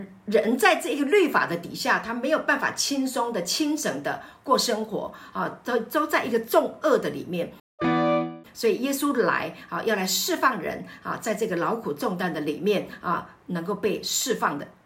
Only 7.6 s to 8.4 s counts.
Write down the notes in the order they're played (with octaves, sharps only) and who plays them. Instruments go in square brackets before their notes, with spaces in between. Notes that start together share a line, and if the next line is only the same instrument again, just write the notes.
[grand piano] E3 B3 [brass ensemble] D5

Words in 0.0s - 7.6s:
人在这一个律法的底下，他没有办法轻松的、轻省的过生活啊，都都在一个重恶的里面。